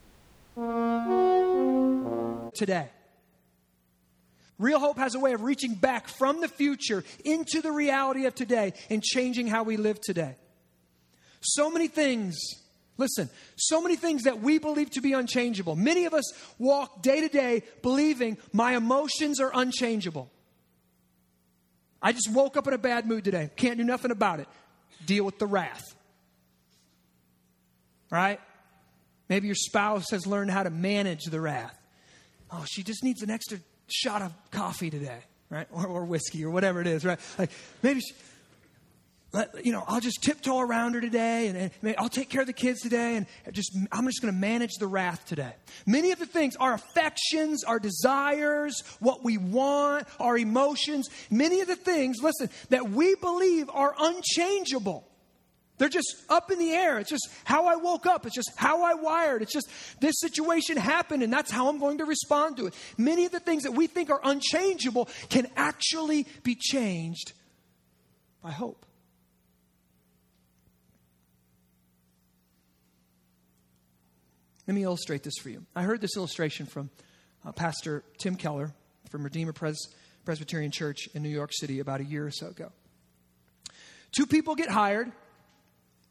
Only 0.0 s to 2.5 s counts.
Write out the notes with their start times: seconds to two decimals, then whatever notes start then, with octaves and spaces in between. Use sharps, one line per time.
0.57 A#3
1.07 F#4
1.55 C4
2.02 A#2